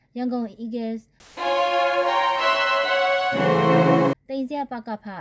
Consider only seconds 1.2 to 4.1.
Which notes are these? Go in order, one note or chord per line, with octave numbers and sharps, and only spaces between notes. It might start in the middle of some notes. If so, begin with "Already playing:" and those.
F4 C#5 G#5
C#5 G5 A#5 C6
C#5 E5 C6 E6 F#6
C#5 F#5
C#3 E3 F#3 A3 F#4 C5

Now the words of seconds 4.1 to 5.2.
တိန်စရပကဖ